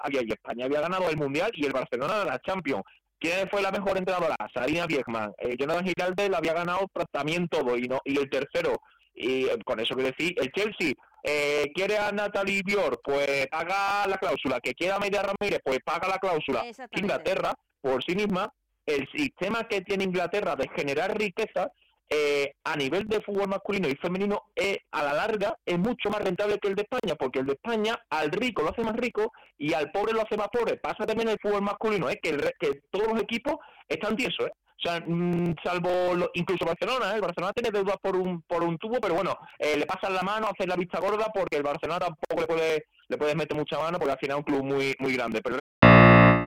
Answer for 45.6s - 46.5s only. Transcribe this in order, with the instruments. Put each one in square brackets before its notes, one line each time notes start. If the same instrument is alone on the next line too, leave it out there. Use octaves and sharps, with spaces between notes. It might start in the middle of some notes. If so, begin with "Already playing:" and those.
[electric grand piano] A#1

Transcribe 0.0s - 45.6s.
había y España había ganado el mundial y el Barcelona la Champions. ¿Quién fue la mejor entrenadora? Sarina Biekman. Eh, Jonathan Giralde la había ganado también todo y no y el tercero. Y eh, con eso que decir, el Chelsea eh, quiere a Natalie Bior, pues paga la cláusula. Que quiera a Media Ramírez, pues paga la cláusula. Inglaterra, por sí misma, el sistema que tiene Inglaterra de generar riqueza eh, a nivel de fútbol masculino y femenino es, a la larga es mucho más rentable que el de España, porque el de España al rico lo hace más rico y al pobre lo hace más pobre. Pasa también el fútbol masculino, ¿eh? que, el, que todos los equipos están tiesos. ¿eh? O sea, mm, salvo incluso Barcelona, ¿eh? el Barcelona tiene deudas por un por un tubo, pero bueno, eh, le pasan la mano, hacen la vista gorda porque el Barcelona tampoco le puede le puedes meter mucha mano porque al final es un club muy muy grande. Pero el